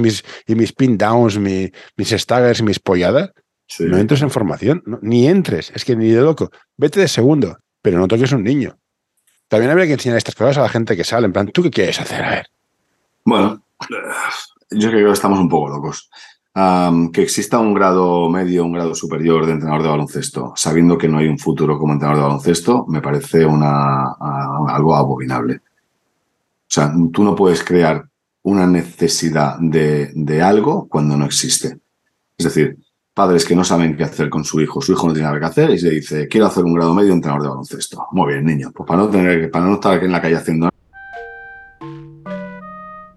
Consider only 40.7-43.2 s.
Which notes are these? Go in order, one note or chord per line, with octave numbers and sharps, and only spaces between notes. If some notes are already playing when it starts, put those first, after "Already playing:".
G5
A#4 F5
D3 E4
F#3 B4 D5
D#5